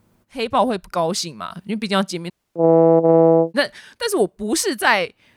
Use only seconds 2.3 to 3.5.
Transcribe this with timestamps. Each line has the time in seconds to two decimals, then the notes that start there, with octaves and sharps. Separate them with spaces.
2.58 E3
3.02 E3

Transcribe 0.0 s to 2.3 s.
黑豹会不高兴嘛，因为毕竟要见面。